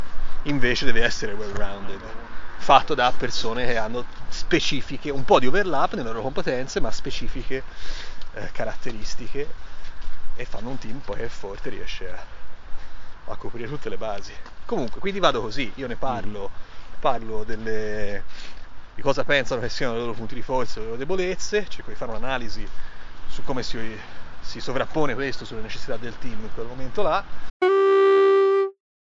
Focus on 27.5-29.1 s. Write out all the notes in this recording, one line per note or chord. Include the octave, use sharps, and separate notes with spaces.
F#4
G4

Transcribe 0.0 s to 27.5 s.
invece deve essere well rounded, fatto da persone che hanno specifiche, un po' di overlap nelle loro competenze, ma specifiche eh, caratteristiche e fanno un team poi che è forte riesce a, a coprire tutte le basi. Comunque, quindi vado così, io ne parlo, parlo delle, di cosa pensano che siano i loro punti di forza le loro debolezze, cerco di fare un'analisi su come si, si sovrappone questo sulle necessità del team in quel momento là